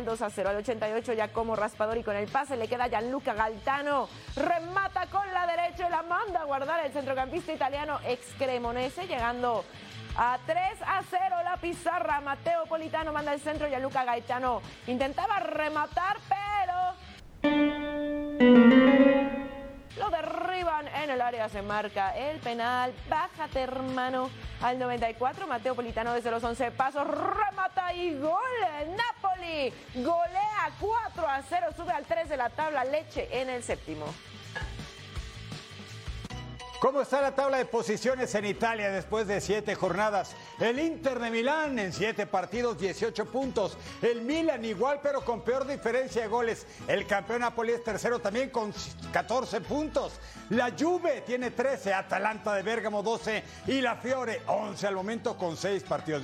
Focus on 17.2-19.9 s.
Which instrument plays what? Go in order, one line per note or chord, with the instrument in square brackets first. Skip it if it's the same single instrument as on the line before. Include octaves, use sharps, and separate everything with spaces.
[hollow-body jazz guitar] D4
B3
A#3
C4
C#4
C#4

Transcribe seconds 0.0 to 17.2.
2 a 0. Al 88 ya como raspador y con el pase le queda Gianluca Galtano. Remata con la derecha y la manda a guardar el centrocampista italiano ex Cremonese llegando a 3 a 0 la pizarra. Mateo Politano manda el centro y Gianluca Gaetano intentaba rematar pero